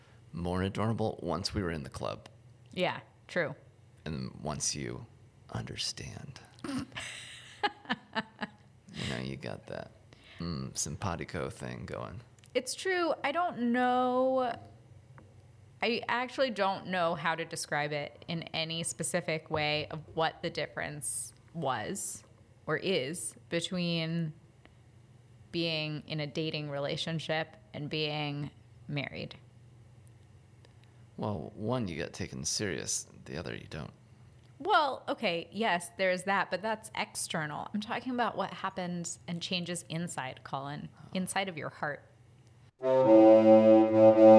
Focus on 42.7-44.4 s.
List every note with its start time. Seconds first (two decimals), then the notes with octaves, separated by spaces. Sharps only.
42.81 C3
43.03 A2
43.91 A2
44.13 A2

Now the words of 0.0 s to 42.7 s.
more adorable once we were in the club Yeah, true. and once you understand. you know, you got that mm, simpatico thing going. It's true. I don't know. I actually don't know how to describe it in any specific way of what the difference was or is between being in a dating relationship and being married. Well, one you get taken serious, the other you don't. Well, okay, yes, there's that, but that's external. I'm talking about what happens and changes inside, Colin, inside of your heart.